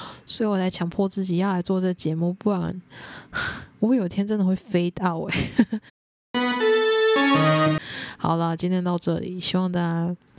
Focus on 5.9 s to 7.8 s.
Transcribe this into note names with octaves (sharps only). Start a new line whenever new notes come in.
B3
A4
C#4
D#3